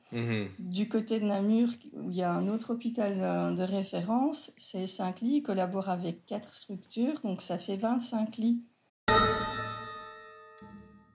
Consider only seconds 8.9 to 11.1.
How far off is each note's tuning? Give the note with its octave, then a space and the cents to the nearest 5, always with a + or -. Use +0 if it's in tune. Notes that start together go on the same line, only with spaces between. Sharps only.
A4 +0 D#5 +0